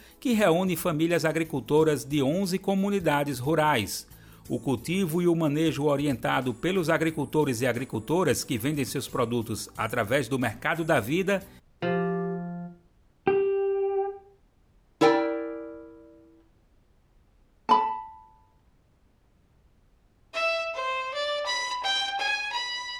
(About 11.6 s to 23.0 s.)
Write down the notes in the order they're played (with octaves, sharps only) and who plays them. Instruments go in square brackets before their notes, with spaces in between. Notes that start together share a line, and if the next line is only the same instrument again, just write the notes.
[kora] F3 [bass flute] G4
[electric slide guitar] G4
[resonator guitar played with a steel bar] E4 A#4 D5 G5 G#5
[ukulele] A5 B5
[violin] E5
C5
D5
B5
G5
G#5
B5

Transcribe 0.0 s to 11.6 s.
que reúne famílias agricultoras de 11 comunidades rurais. O cultivo e o manejo orientado pelos agricultores e agricultoras que vendem seus produtos através do mercado da vida